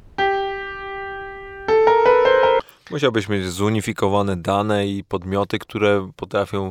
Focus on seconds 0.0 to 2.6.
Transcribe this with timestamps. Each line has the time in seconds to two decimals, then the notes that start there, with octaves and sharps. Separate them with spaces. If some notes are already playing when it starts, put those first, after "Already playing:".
0.18 G4
1.68 A4
1.87 A#4
2.06 B4
2.25 C5
2.43 A#4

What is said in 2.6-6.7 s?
Musiałbyś mieć zunifikowane dane i podmioty, które potrafią.